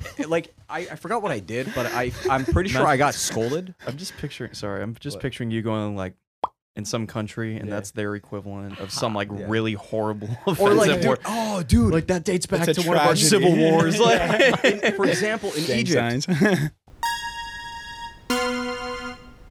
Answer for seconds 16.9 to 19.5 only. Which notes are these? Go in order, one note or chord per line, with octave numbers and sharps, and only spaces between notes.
A#5 G#6
B3 C6 F6